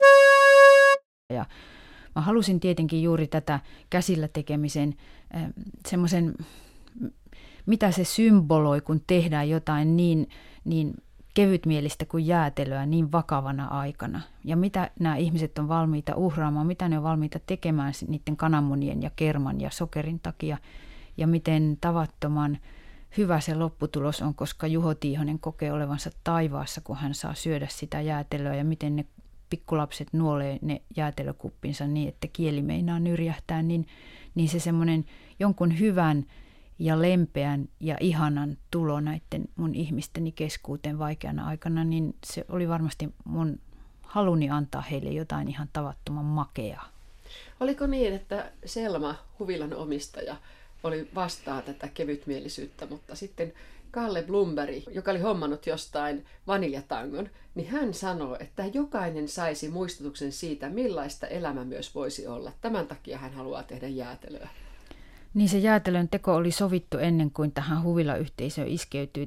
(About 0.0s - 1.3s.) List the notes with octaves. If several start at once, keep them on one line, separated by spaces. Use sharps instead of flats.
C#5